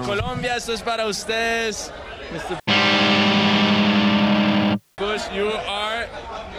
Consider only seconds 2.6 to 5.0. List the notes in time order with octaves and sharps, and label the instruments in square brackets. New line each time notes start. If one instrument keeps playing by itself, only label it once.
[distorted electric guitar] G#2 G3